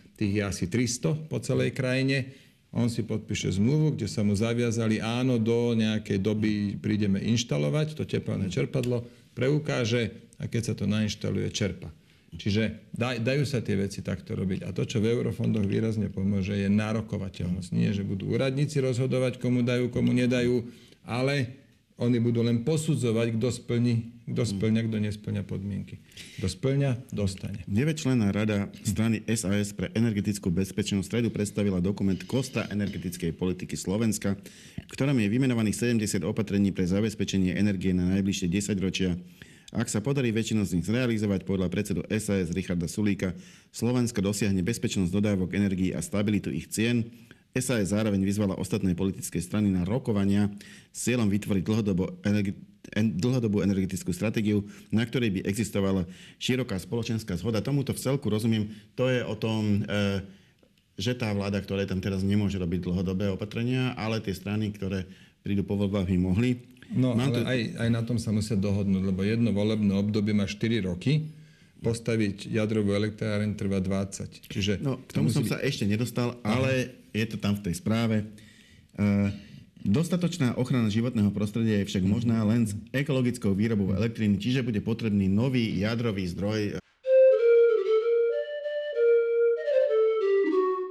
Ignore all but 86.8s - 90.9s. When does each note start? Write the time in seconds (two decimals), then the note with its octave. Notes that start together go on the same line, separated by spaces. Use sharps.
87.05 C5
87.31 A4
87.37 A#4
87.68 A4
87.77 G4
87.85 A4
88.00 A#4
88.31 D5
88.63 D5
88.94 A#4
89.56 D#5
89.65 D5
89.72 C5
89.80 D5
89.88 A4
90.20 G4
90.45 D#4
90.51 F#4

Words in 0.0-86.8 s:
Tých je asi 300 po celej krajine. On si podpíše zmluvu, kde sa mu zaviazali, áno, do nejakej doby prídeme inštalovať to tepelné čerpadlo, preukáže a keď sa to nainštaluje, čerpa. Čiže daj, dajú sa tie veci takto robiť. A to, čo v eurofondoch výrazne pomôže, je nárokovateľnosť. Nie, že budú úradníci rozhodovať, komu dajú, komu nedajú, ale oni budú len posudzovať, kto splní, kto splňa, kto nesplňa podmienky. Kto splňa, dostane. 9-členná rada strany SAS pre energetickú bezpečnosť stredu predstavila dokument Kosta energetickej politiky Slovenska, ktorom je vymenovaných 70 opatrení pre zabezpečenie energie na najbližšie 10 ročia ak sa podarí väčšinu z nich zrealizovať podľa predsedu SAS Richarda Sulíka, Slovensko dosiahne bezpečnosť dodávok energií a stabilitu ich cien. SAS zároveň vyzvala ostatné politické strany na rokovania s cieľom vytvoriť dlhodobo energi- dlhodobú energetickú stratégiu, na ktorej by existovala široká spoločenská zhoda. Tomuto v celku rozumiem. To je o tom, e, že tá vláda, ktorá tam teraz nemôže robiť dlhodobé opatrenia, ale tie strany, ktoré prídu po voľbách, by mohli. No, Mám ale tu... aj, aj na tom sa musia dohodnúť, lebo jedno volebné obdobie má 4 roky, postaviť jadrovú elektráreň trvá 20. Čiže no, k tomu som sa ešte nedostal, ale Aha. Je to tam v tej správe. Uh, Dostatočná ochrana životného prostredia je však možná len s ekologickou výrobou elektriny, čiže bude potrebný nový jadrový zdroj.